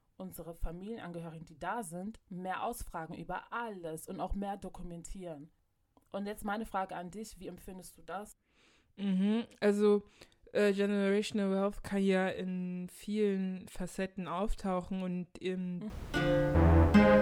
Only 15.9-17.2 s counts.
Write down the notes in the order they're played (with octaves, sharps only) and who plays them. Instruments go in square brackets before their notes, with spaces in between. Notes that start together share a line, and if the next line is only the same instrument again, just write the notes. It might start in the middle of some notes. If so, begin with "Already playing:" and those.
[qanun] D3 F3 D4
[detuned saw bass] E2
[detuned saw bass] G#3 [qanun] C5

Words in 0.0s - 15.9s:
unsere Familienangehörigen, die da sind, mehr ausfragen über alles und auch mehr dokumentieren. Und jetzt meine Frage an dich, wie empfindest du das? Mhm, also äh, Generational Wealth kann ja in vielen Facetten auftauchen und ähm, mhm.